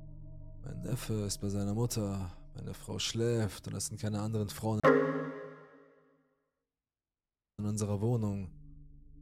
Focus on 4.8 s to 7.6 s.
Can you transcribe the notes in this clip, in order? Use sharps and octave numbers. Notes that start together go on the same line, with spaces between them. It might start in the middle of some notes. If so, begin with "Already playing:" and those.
D#3 C4 C#4 G#4 A#4